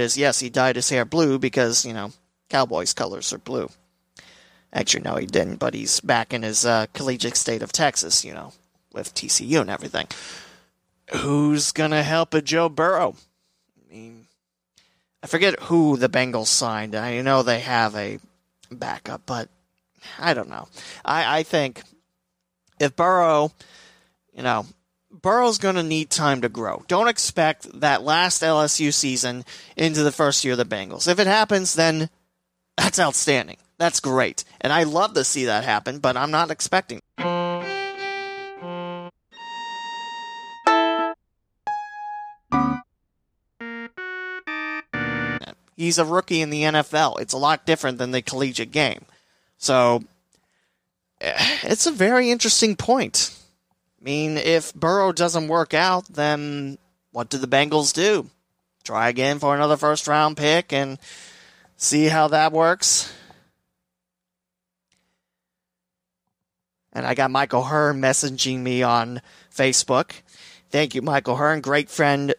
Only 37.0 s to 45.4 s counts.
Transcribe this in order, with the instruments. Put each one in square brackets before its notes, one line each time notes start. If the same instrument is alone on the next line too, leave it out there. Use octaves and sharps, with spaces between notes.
[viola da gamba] F3
G4
G4
F3
[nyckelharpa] A#5
[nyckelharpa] E4 [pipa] A4
[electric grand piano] G#5
[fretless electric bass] D2 C#4 [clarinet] B3 [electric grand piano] F#5 B5 D6
[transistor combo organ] A#3
F#4
D#4 A5 D6
D#2 B2 A#3 D4 D5 F#5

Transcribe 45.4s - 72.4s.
it. He's a rookie in the NFL. It's a lot different than the collegiate game. So, eh, it's a very interesting point. I mean, if Burrow doesn't work out, then what do the Bengals do? Try again for another first round pick and see how that works? And I got Michael Hearn messaging me on Facebook. Thank you, Michael Hearn. Great friend